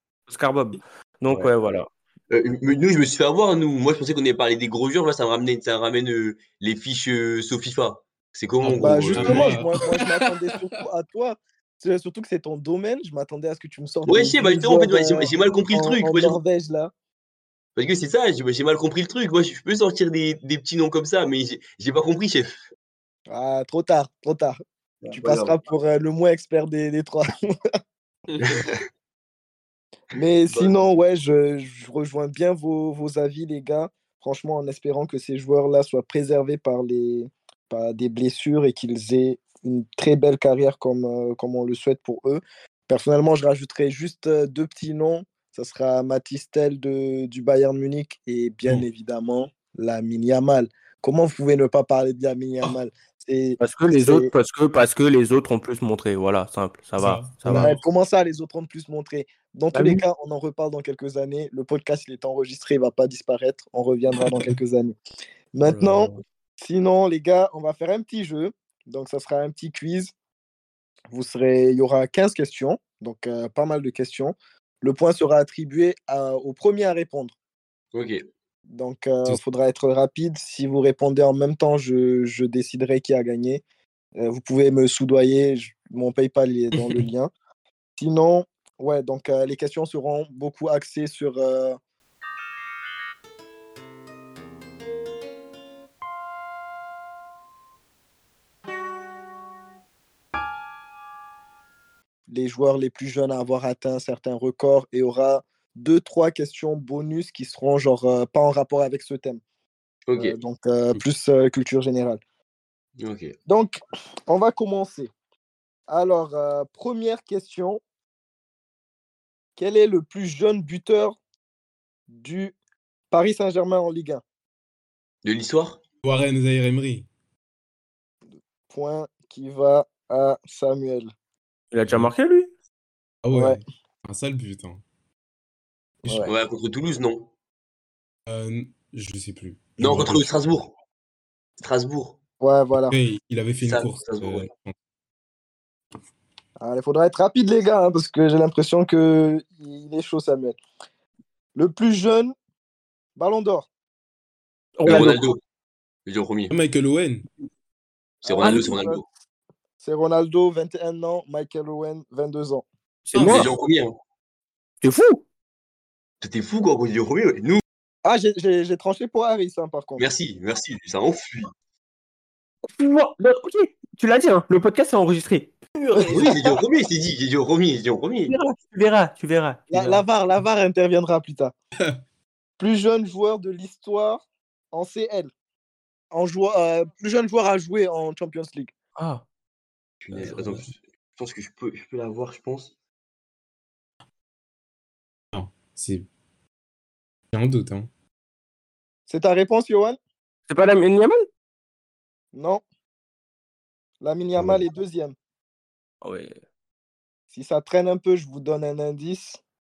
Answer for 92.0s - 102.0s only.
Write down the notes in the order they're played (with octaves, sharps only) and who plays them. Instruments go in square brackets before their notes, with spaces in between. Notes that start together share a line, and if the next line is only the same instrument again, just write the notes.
[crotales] D6 D#6 G6 A6 A#6
F6 A6 C#7 D#7 E7
G#6 C7
C#7
F#6 A6 C7 F#7 G7
G#6 A#6 C#7 E7
[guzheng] A4
E4
C3
D#5
E2
C5
A#3
F4
C#4
F4
[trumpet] F5 [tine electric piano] C6
[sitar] G3 F#4
[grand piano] G#5 A5 D6 F6 G#6 D7